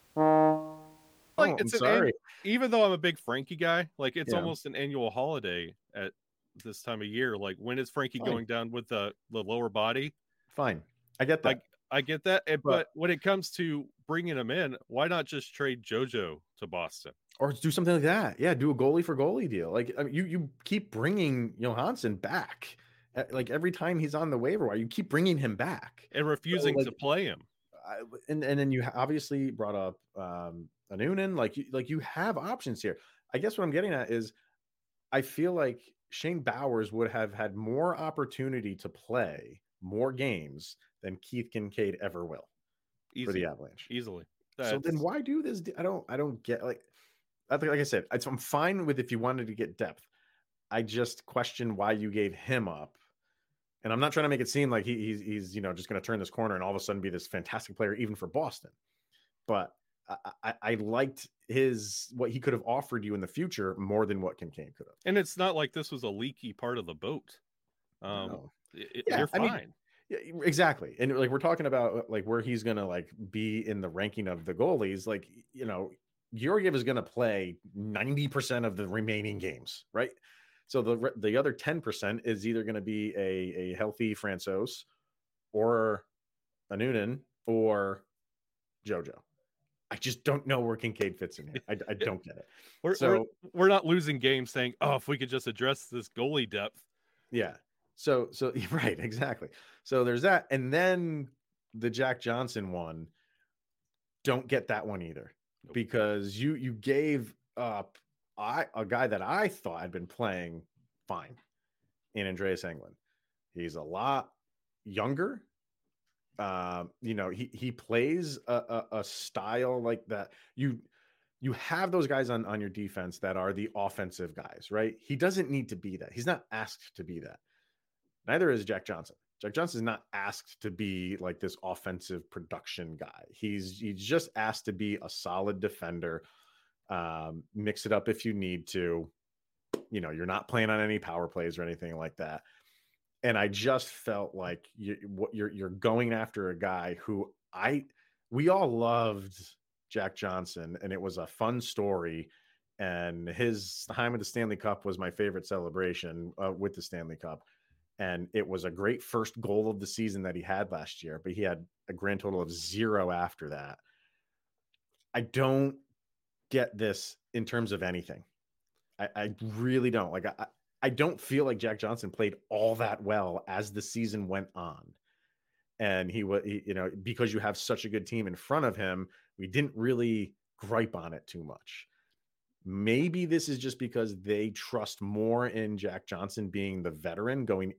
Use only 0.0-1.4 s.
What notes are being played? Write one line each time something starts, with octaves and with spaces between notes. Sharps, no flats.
D#3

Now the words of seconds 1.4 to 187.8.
like it's. An, even though I'm a big Frankie guy, like it's Yeah. almost an annual holiday at this time of year. Like when is Frankie Fine. going down with the the lower body? Fine, I get that. Like I get that, and- But- but when it comes to bringing him in, why not just trade JoJo to Boston? Or do something like that. Yeah, do a goalie for goalie deal. Like I mean, you you keep bringing Johansson back. Uh, Like every time he's on the waiver wire, you keep bringing him back. And refusing like- to play him. I, and and then you obviously brought up um Annunen. Like you like you have options here. I guess what I'm getting at is I feel like Shane Bowers would have had more opportunity to play more games than Keith Kinkaid ever will Easy, for the Avalanche. easily. So then why do this? I don't I don't get like like I said, I'm fine with if you wanted to get depth. I just question why you gave him up. And I'm not trying to make it seem like he, he's he's you know just going to turn this corner and all of a sudden be this fantastic player even for Boston. But I, I, I liked his what he could have offered you in the future more than what Kinkaid could have. and it's not like this was a leaky part of the boat. Um, No. it- Yeah, you're I mean, fine. Yeah, exactly. And like we're talking about like where he's gonna like be in the ranking of the goalies, like you know, Georgiev is gonna play 90% of the remaining games, right? So the the other 10% is either gonna be a, a healthy Francouz or Annunen or Jojo. I just don't know where Kinkaid fits in here. I, I don't get it. We're, so- we're we're not losing games saying, oh, if we could just address this goalie depth. Yeah. So so right, exactly. So there's that, and then the Jack Johnson one. Don't get that one either Nope. because you you gave up I a guy that I thought had been playing fine in Andreas Englund. He's a lot younger. Um, you know, he he plays a, a, a style like that. You you have those guys on on your defense that are the offensive guys, right? He doesn't need to be that. He's not asked to be that. Neither is Jack Johnson. Jack Johnson is not asked to be like this offensive production guy. He's he's just asked to be a solid defender. Um, mix it up if you need to. You know, you're not playing on any power plays or anything like that. And I just felt like you, what you're you're going after a guy who I we all loved Jack Johnson, and it was a fun story. And his time at the Stanley Cup was my favorite celebration uh, with the Stanley Cup and it was a great first goal of the season that he had last year, but he had a grand total of zero after that. I don't get this in terms of anything. I, I really don't. Like I, I don't feel like Jack Johnson played all that well as the season went on. And he was, you know, because you have such a good team in front of him, we didn't really gripe on it too much. Maybe this is just because they trust more in Jack Johnson being the veteran going